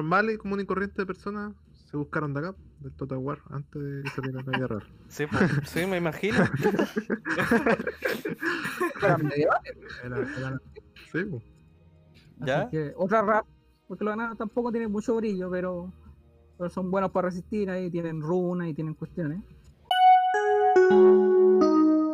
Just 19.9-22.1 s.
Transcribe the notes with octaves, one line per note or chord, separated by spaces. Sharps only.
F#5
G#4
F#4
G#3
D#4